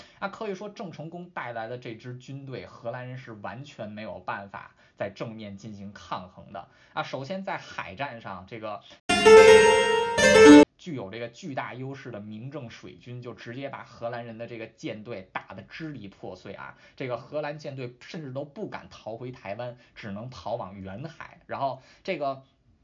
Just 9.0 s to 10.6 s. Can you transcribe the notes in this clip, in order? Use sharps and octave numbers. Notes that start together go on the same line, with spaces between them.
F4
A4
C5
A#4
D5
C5
A4
D4